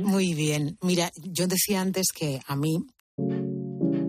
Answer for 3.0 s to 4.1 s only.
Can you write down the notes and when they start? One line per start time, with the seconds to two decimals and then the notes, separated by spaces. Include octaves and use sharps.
3.18 C#3 F#3 A3
3.81 C#3 E3 G3 C#4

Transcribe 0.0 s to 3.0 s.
Muy bien. Mira, yo decía antes que a mí,